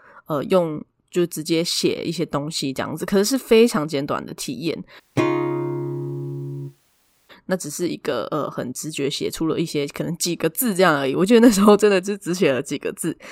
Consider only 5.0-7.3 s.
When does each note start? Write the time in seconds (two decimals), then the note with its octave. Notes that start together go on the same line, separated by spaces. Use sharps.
5.17 C#3 D#4 F4